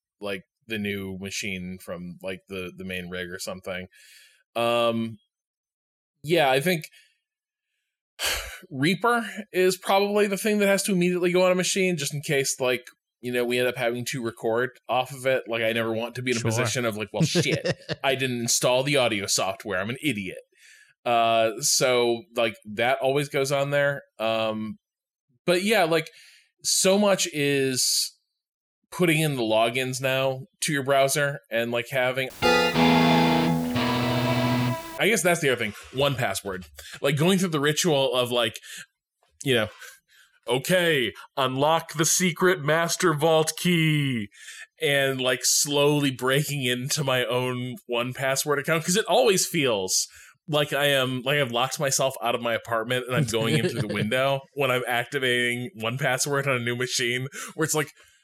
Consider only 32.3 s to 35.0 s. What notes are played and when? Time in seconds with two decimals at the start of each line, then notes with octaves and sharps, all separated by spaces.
32.43 F2 B3 G#4 F5 D#6 A6 B6
32.75 E2 E3 A3 A#4 F5 G#5
33.75 B2 A#3 E4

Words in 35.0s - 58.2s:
I guess that's the other thing. 1Password, like going through the ritual of like, you know. Okay, unlock the secret master vault key and like slowly breaking into my own 1Password account because it always feels like I am like I've locked myself out of my apartment and I'm going in through the window when I'm activating 1Password on a new machine where it's like,